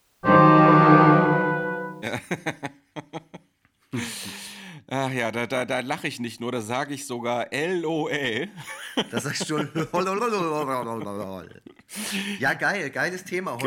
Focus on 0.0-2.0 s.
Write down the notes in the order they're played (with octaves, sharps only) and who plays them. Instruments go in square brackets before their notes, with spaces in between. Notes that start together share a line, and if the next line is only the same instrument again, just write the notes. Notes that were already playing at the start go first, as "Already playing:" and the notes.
[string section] D#3 [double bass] F3 F#3 [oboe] G4 [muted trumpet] C5
[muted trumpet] B4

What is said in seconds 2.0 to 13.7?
Ja. Ach ja, da, da, da lache ich nicht nur, da sage ich sogar LOL. Das ist schon. ja, geil, geiles Thema heute.